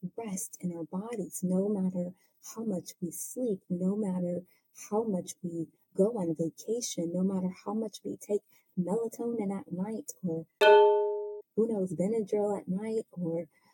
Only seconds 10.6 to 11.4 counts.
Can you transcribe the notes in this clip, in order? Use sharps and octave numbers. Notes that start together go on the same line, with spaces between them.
G#4 D#5 A5 F#6 G7